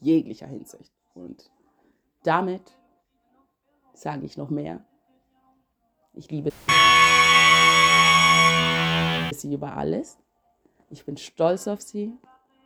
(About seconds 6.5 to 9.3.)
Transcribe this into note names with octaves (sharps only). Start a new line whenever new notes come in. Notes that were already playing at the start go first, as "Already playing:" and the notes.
E2 B3 C#6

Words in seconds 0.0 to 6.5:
jeglicher Hinsicht. Und damit sage ich noch mehr. Ich liebe